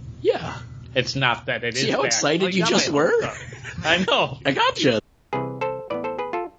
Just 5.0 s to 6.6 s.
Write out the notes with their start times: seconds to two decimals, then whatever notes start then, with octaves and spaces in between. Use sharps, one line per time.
5.33 C2 C3 E3 G#4 B4
5.61 A4 C5
5.90 A2 E3 B3 B4 D5
6.04 A4 C5
6.19 G#4 B4
6.33 F4 A4